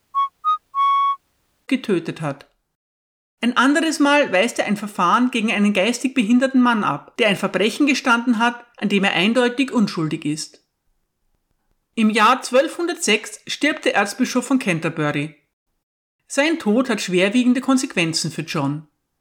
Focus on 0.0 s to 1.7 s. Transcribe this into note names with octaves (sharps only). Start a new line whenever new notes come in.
C#6
D#6
C#6